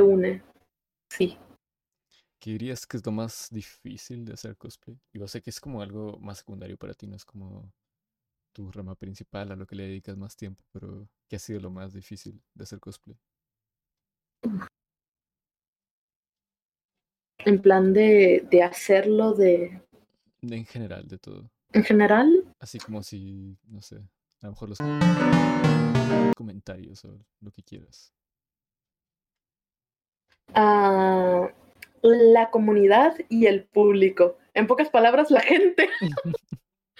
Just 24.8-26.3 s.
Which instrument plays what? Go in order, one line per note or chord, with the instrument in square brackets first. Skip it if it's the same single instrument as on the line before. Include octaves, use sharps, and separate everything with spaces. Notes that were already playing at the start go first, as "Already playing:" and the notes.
Already playing: [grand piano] D3
[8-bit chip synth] F3
[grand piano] F#3 B3 D4
[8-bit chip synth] E3
[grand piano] A#2 [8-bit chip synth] D#3
[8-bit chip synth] C3
[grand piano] G3 A#3 D#4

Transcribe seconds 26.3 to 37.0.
comentarios o lo que quieras. a la comunidad y el público. En pocas palabras, la gente.